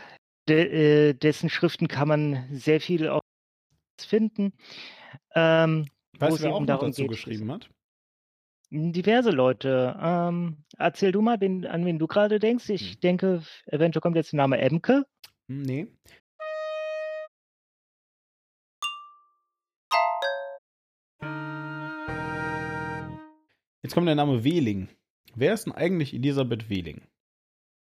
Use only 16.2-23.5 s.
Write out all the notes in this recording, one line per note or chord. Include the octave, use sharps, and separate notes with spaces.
D#5
D6 F7
E5 F5 A5 A#5 C6 D#6
C#5 G6
D3 D#4 F6
E1 C#3 A#4 G5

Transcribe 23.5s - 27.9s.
Jetzt kommt der Name Wehling. Wer ist denn eigentlich Elisabeth Wehling?